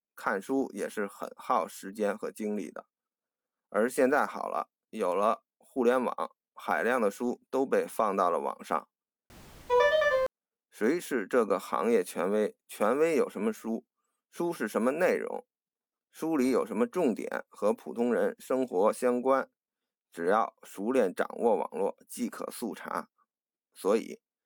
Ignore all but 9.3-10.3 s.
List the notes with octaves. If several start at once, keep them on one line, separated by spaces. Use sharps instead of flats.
B4
D5
D#5
D5
C5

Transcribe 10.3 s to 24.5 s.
谁是这个行业权威？权威有什么书？书是什么内容？书里有什么重点和普通人生活相关？只要熟练掌握网络，即可速查。所以，